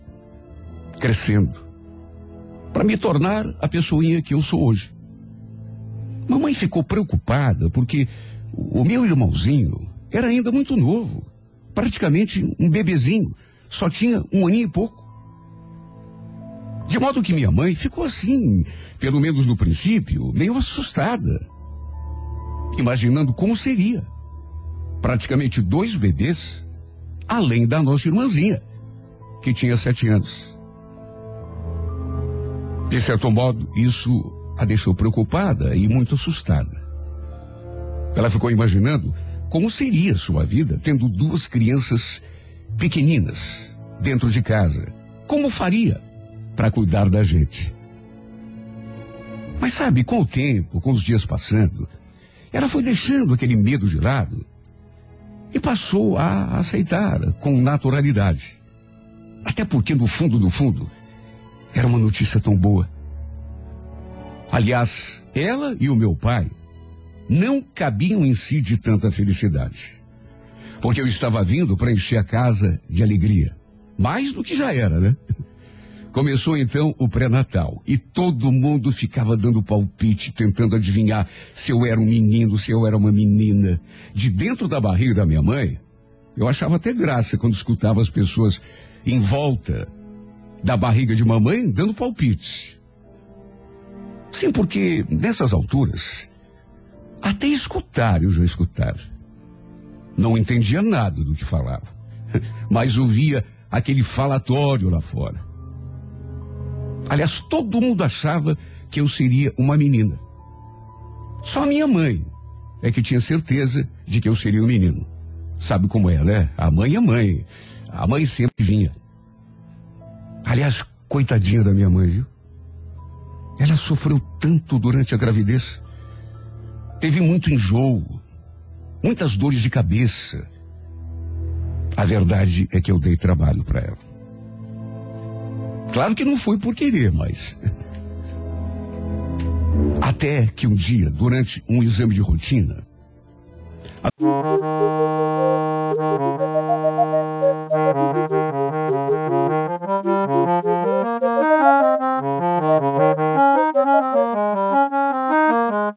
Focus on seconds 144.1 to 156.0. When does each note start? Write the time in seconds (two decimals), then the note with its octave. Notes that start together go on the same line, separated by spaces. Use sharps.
144.20 C#3 D#4
144.40 D#3
144.50 G4
144.59 D#3
144.80 G#4
144.99 A#4
145.18 A#4
145.37 C5
145.90 G#4
145.96 D#3 A#4
146.10 G#4
146.15 C#3
146.25 F4
146.34 D#3 C#5
146.54 D#5
146.68 F5
146.84 D#5
146.97 F5
147.12 D#5
147.41 C#5
147.70 D#3 D#5
147.85 C#5
147.91 C#3
147.99 D#4
148.10 D#3 F4
148.29 D#3 G4
148.49 C#3
148.58 G#4
148.68 D#3
148.88 C#3 G4
149.07 D#3 G#4
149.27 C#3 F4
149.46 D#3
149.65 F3
149.80 F3
149.85 G3
150.04 G3 F4
150.24 C#3
150.34 F4
150.43 F3
150.63 F3 G#4
150.82 G3 A#4
150.92 C5
151.01 A#3
151.21 A#3 C5
151.36 C#5
151.41 D#4
151.50 D#5
151.60 C#4 F5
151.79 C4 D#5
151.99 C4
152.18 C#3
152.38 F3
152.57 D#3
152.68 D#5
152.77 C#3
152.96 D#3 C#5
153.16 D#3
153.35 C#4
153.55 D#4 C5
153.75 C4 C#5
153.84 C#4
153.93 D#5
153.99 C4
154.13 A#3 C#5
154.33 G#3
154.53 G3
154.72 C#4
154.91 C#4
155.11 C4
155.30 D#4
155.49 A#3
155.69 G#3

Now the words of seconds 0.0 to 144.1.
crescendo, para me tornar a pessoinha que eu sou hoje. Mamãe ficou preocupada porque o meu irmãozinho era ainda muito novo, praticamente um bebezinho, só tinha um aninho e pouco. De modo que minha mãe ficou assim, pelo menos no princípio, meio assustada imaginando como seria. Praticamente dois bebês, além da nossa irmãzinha, que tinha sete anos. De certo modo, isso a deixou preocupada e muito assustada. Ela ficou imaginando como seria sua vida tendo duas crianças pequeninas dentro de casa. Como faria para cuidar da gente? Mas sabe, com o tempo, com os dias passando, ela foi deixando aquele medo de lado e passou a aceitar com naturalidade. Até porque, no fundo, no fundo, era uma notícia tão boa. Aliás, ela e o meu pai não cabiam em si de tanta felicidade. Porque eu estava vindo para encher a casa de alegria. Mais do que já era, né? Começou então o pré-natal e todo mundo ficava dando palpite, tentando adivinhar se eu era um menino, se eu era uma menina. De dentro da barriga da minha mãe, eu achava até graça quando escutava as pessoas em volta da barriga de mamãe dando palpite. Sim, porque nessas alturas, até escutar eu já escutava. Não entendia nada do que falava, mas ouvia aquele falatório lá fora. Aliás, todo mundo achava que eu seria uma menina. Só minha mãe é que tinha certeza de que eu seria um menino. Sabe como é, né? A mãe é mãe. A mãe sempre vinha. Aliás, coitadinha da minha mãe, viu? Ela sofreu tanto durante a gravidez. Teve muito enjoo, muitas dores de cabeça. A verdade é que eu dei trabalho para ela. Claro que não foi por querer, mas. Até que um dia, durante um exame de rotina, a